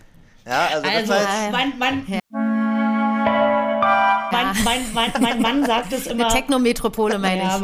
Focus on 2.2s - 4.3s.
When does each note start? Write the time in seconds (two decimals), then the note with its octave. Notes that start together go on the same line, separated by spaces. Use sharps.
2.33 A3 C#4
3.26 D5 E5 B5
3.82 E5 F5 G5 B5 D6